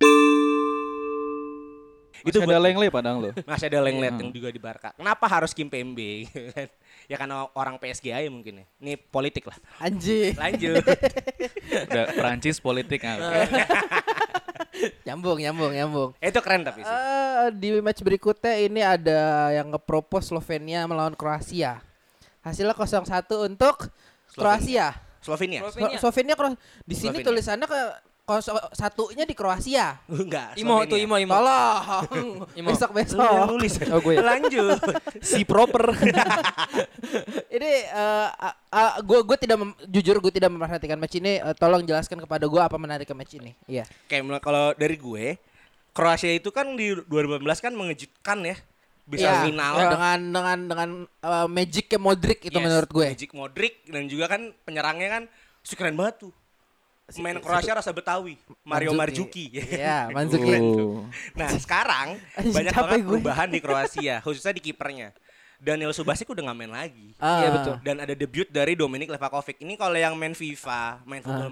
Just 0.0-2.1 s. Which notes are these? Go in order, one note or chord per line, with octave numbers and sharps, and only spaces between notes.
D4 A4 C6 D6 E7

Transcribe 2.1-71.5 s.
Itu ada Lengle padang lo. masih ada Lenglet yang juga di Barca. Kenapa harus Kim Pembe? ya karena orang PSG aja mungkin ya. Ini politik lah. Anjing. Lanjut. Udah Perancis politik ah, nyambung, nyambung, nyambung. itu keren tapi sih. Eh, di match berikutnya ini ada yang ngepropos Slovenia melawan Kroasia. Hasilnya 0-1 untuk Kroasia. Slovenia. Slovenia. Slo- Slovenia Kro- di sini Slovenia. tulisannya ke satunya di Kroasia. Enggak. Imo tuh Imo Imo. Tolong. Imo. besok Lu besok. nulis. Oh, gue. Lanjut. Si proper. Ini eh gue gue tidak mem- jujur gue tidak memperhatikan match ini. Eh, tolong jelaskan kepada gue apa menarik ke match ini. Iya. Kayak kalau dari gue, Kroasia itu kan di 2018 kan mengejutkan ya. Bisa Iya, final. dengan dengan dengan eh, magic ke Modric itu Yes, menurut gue. Magic Modric dan juga kan penyerangnya kan su- keren banget tuh. Main Kroasia rasa Betawi, Mario Marzuki. Iya, Manzuki. Keren tuh. Oh. Nah sekarang banyak banget gue. perubahan di Kroasia, khususnya di kipernya. Daniel Subasic udah nggak main lagi. Ah. Iya, betul. Dan ada debut dari Dominik Levakovic. Ini kalau yang main FIFA, main Football Ah.